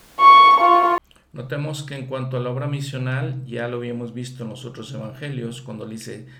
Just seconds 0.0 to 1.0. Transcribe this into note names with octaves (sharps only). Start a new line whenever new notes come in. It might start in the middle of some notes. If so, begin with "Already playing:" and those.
C#6
F4